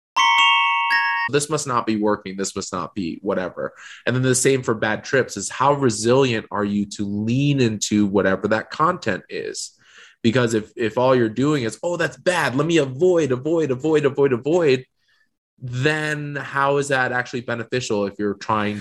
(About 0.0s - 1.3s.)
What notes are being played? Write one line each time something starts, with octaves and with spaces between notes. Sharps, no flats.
A#5 C6 C#6 B6 C#7 G7
C#6 E7 F7
G#6 A#6